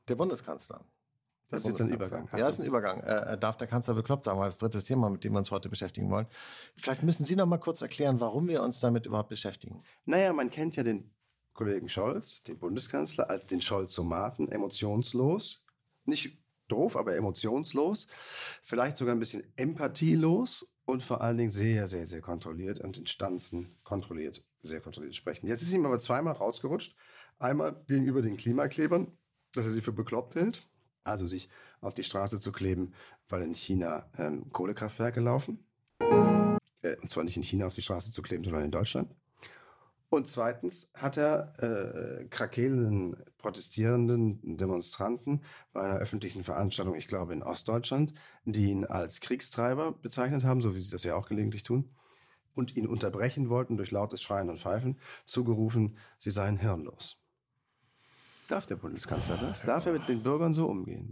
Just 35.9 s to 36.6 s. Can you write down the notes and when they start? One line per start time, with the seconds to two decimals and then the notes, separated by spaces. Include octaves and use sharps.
36.01 A#4
36.11 A#2 F3 G#3 G#4